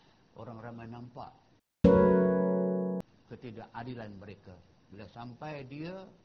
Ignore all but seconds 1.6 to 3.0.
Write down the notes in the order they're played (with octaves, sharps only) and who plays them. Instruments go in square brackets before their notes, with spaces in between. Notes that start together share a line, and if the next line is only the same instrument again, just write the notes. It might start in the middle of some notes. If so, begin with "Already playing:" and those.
[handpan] F#3 A3 C#4 A#4 B4 C#5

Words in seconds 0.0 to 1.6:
orang ramai nampak